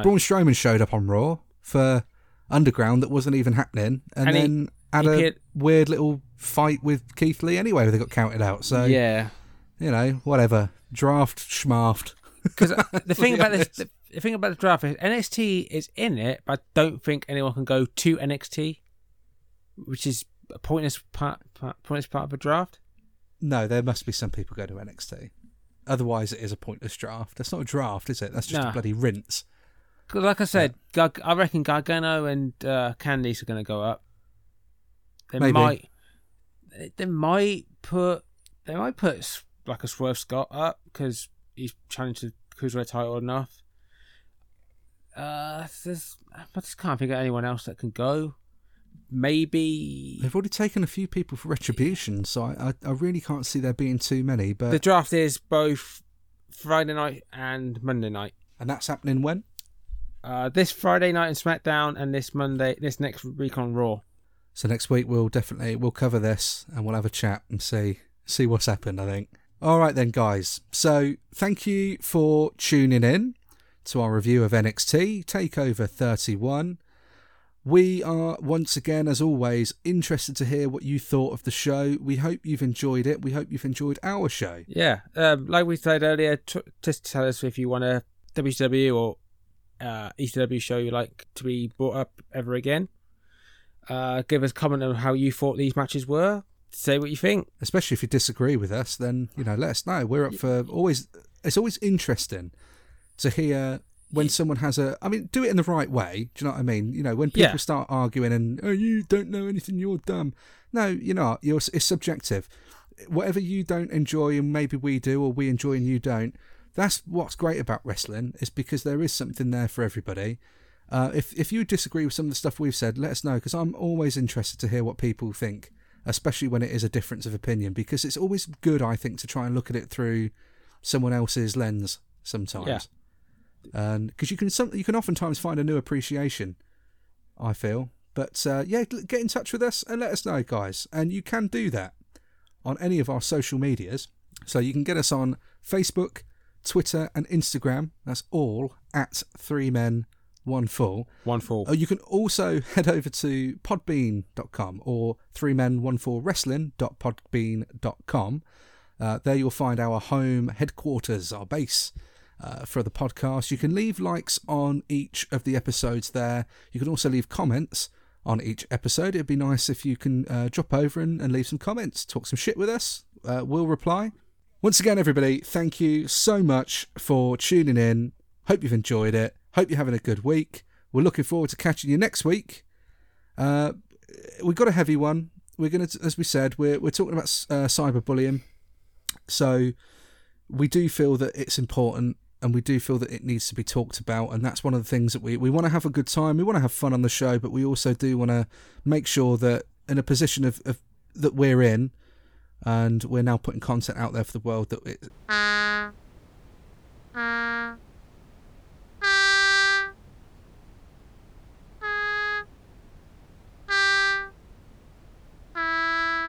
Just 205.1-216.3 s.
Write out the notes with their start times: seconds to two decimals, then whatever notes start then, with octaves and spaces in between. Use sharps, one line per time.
205.30 G#3
207.16 A#3
209.03 G4
211.83 G#4
213.70 G4
215.57 E4